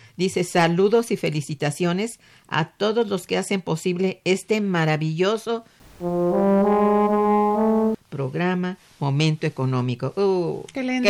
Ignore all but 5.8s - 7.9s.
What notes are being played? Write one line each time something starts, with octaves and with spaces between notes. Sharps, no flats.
F3
G3
G#3
G#3
A3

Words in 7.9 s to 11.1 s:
programa Momento Económico. Uh, Qué linda.